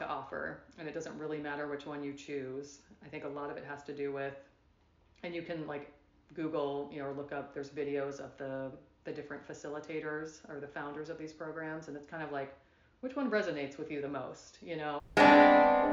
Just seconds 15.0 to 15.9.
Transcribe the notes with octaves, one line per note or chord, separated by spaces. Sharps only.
G#3 B3 C4 D4